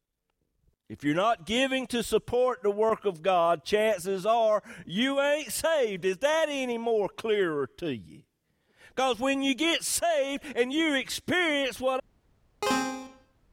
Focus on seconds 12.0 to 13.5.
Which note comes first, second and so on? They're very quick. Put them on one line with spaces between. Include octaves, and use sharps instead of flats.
G#4 C5 C4